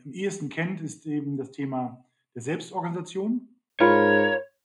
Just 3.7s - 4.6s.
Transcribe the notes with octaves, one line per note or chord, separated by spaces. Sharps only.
G#2 F4 A#4 C#5 B5